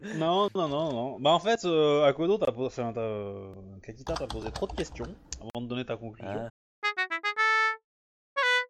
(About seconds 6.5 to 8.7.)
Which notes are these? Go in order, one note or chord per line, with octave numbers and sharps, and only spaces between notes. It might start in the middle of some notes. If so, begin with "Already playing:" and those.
G#4
F#4
E4
G#4
A4
C#5
B4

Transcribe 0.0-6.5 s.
Non, non, non, non. Bah en fait, euh, Akodo, t'as posé, enfin, t'as, euh, Kakita, t'as posé trop de questions avant de donner ta conclusion.